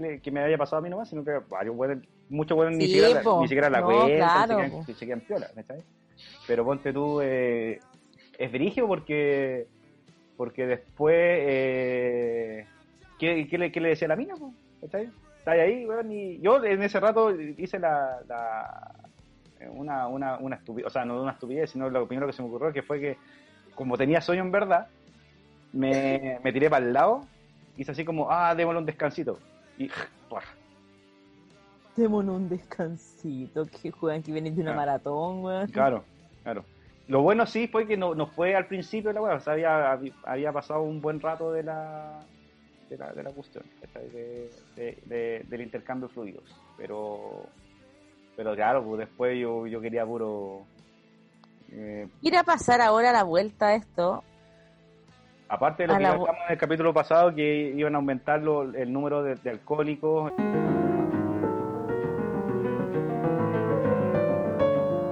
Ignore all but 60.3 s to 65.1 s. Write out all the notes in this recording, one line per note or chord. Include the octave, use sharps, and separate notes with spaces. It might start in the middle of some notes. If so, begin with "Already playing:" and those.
Already playing: F#4
G#3
D#3 F4
E4
F#2
F4
F#3
E3 D#4
G#2
G#3
F#3 A4
B2
A#3
B2 A#4
E2
G#3
G3
B2
B3
F#3
D#3
A#3
E3 B4
A2
A3
D#3 C#5
C5
G#2 B4
C5
F#3
E3 D5
G2
A3
D3 C#5
G2
F3